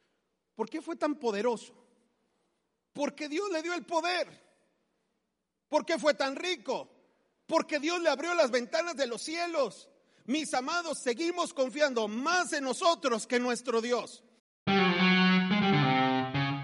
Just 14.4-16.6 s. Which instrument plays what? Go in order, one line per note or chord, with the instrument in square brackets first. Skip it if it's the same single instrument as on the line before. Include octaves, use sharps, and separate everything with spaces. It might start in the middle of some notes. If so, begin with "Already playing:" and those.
[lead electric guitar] G3
F#3
F3
F#3
G#3
G3
D3
C3
C#3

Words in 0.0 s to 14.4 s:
¿Por qué fue tan poderoso? Porque Dios le dio el poder. ¿Por qué fue tan rico? Porque Dios le abrió las ventanas de los cielos. Mis amados, seguimos confiando más en nosotros que en nuestro Dios.